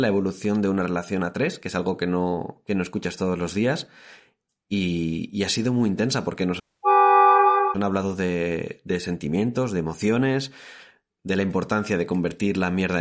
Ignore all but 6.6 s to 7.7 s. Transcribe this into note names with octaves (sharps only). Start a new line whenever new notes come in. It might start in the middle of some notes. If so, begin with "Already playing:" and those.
G4 B4 G#5 D6